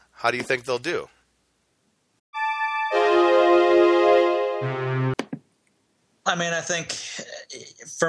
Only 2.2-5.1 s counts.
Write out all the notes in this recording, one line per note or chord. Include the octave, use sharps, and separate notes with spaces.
A5 D6
F4 G#4 C5 D#5
C3